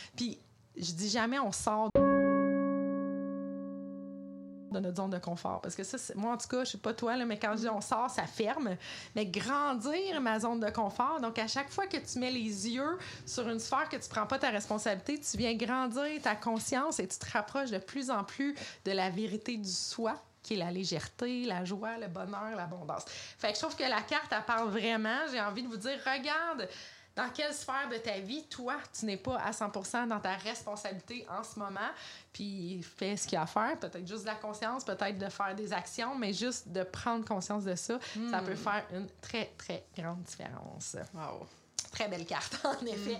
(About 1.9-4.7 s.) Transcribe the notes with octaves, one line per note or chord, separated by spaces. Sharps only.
G3 C#4 C#5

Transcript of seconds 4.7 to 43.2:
de notre zone de confort parce que ça moi en tout cas je sais pas toi mais quand je dis on sort ça ferme mais grandir ma zone de confort donc à chaque fois que tu mets les yeux sur une sphère que tu prends pas ta responsabilité tu viens grandir ta conscience et tu te rapproches de plus en plus de la vérité du soi qui est la légèreté, la joie, le bonheur, l'abondance. Fait que je trouve que la carte, elle parle vraiment. J'ai envie de vous dire, regarde, dans quelle sphère de ta vie, toi, tu n'es pas à 100% dans ta responsabilité en ce moment, puis fais ce qu'il y a à faire, peut-être juste de la conscience, peut-être de faire des actions, mais juste de prendre conscience de ça, ça peut hmm. faire une très, très grande différence. Wow. Très belle carte, en effet.